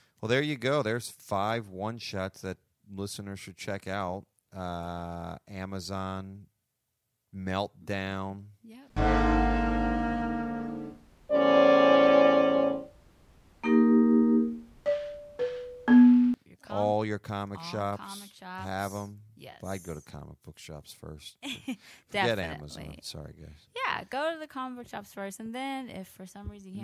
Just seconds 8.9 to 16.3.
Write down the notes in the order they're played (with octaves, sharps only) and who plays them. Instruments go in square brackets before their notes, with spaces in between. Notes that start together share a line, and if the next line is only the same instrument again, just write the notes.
[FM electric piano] G#1 [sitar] G#2 D3 [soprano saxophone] A#3
[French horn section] E2 A2 G3 C#4 C5 D5
[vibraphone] A#3 D#4 G4 A#4
[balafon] D5
B4
B3